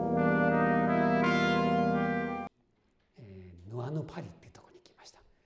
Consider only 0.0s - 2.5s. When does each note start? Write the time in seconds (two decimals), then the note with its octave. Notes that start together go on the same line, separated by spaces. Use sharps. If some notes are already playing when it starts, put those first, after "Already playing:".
Already playing: E2 B2 G3 A#3
0.15 D4
0.50 D#4
0.86 E4
1.21 F4
1.93 G4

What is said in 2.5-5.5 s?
えー、ヌアヌパリっていうところに行きました。